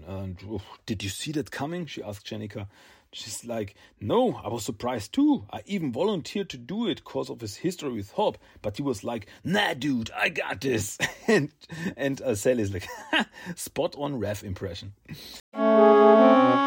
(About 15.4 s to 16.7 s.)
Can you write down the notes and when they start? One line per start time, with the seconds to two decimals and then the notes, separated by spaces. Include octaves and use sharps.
15.56 A3 C#4
15.76 G#4
15.96 A3
16.17 C4
16.38 B2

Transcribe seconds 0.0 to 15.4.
And oh, did you see that coming? She asked Jennika. She's like, no, I was surprised too. I even volunteered to do it because of his history with Hob. But he was like, nah, dude, I got this. and and uh, Sally's like, spot on Raph impression.